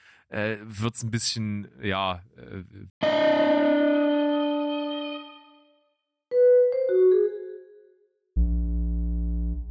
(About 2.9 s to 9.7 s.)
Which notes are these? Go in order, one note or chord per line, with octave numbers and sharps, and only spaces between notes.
D4 D#5
B4
C5
F#4
G#4
A#1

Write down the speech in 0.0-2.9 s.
äh, wird's ein bisschen ja äh,